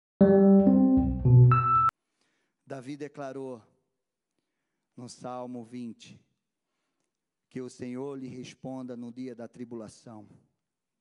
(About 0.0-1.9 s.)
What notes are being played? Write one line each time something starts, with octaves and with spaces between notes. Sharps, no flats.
G3
C4
B1
B2
E6